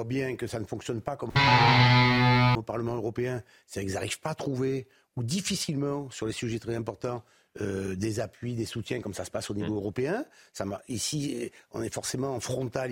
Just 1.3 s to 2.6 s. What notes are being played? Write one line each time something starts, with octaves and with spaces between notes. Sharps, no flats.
C#3
B2
A#2
B2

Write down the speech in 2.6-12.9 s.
au Parlement européen. C'est qu'ils n'arrivent pas à trouver, ou difficilement, sur les sujets très importants, des appuis, des soutiens, comme ça se passe au niveau mmh. européen. Ça ici, on est forcément en frontal